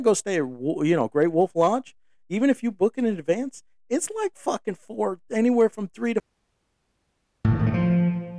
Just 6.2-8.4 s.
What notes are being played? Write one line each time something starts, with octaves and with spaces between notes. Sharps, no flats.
A2
D#3
A2
A3
F3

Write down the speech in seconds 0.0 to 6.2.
to go stay at, you know, Great Wolf Lodge, even if you book it in advance, it's like fucking four, anywhere from three to